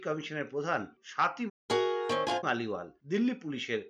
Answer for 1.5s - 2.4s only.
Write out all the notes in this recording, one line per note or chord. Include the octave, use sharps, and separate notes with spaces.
F#4 G#4 A#4
D#3 C4 C#4
F2 G#2 F4 G#5